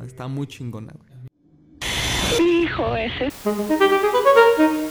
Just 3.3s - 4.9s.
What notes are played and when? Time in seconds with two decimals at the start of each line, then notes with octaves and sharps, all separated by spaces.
3.46 G#3
3.58 G#3
3.70 D#4
3.80 G4
3.91 G4
4.03 G#4
4.14 B4
4.26 C#5
4.36 A#4
4.59 D#4